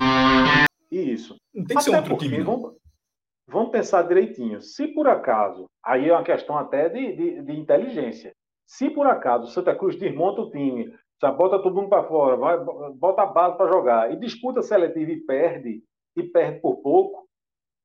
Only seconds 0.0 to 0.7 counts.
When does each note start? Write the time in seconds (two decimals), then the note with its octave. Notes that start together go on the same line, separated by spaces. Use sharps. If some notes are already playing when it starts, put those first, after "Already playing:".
Already playing: C3
0.46 D3